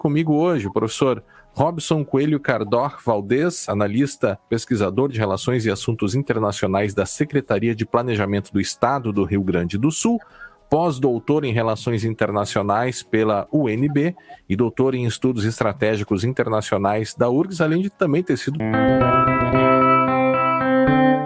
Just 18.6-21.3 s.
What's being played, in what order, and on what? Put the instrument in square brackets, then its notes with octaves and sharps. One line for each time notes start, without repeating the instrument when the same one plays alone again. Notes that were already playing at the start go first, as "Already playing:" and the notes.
Already playing: [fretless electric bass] A2
[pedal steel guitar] C4
[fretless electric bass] C3
[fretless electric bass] B2 [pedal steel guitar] E4
[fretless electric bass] C3
[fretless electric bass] C3 [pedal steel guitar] E4
[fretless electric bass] B2
[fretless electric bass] C3 [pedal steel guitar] E4
[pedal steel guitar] E4
C4
E4
C4
[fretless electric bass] D3 [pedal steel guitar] C4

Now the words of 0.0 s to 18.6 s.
comigo hoje professor Robson Coelho Cardor Valdez, analista, pesquisador de Relações e Assuntos Internacionais da Secretaria de Planejamento do Estado do Rio Grande do Sul, pós-doutor em Relações Internacionais pela UNB e doutor em Estudos Estratégicos Internacionais da URGS, além de também ter sido